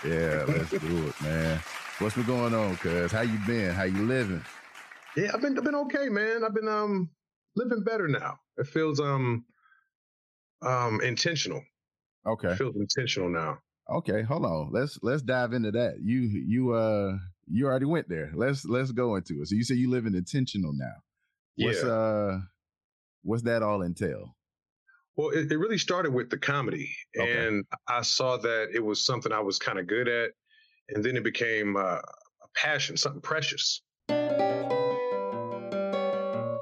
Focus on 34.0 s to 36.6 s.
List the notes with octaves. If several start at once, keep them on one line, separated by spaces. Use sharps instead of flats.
B2 D4
C#4
G4
B2
C#3 B4
B3
G3
A#2
G3
G3
B3 C#5
G3
A#2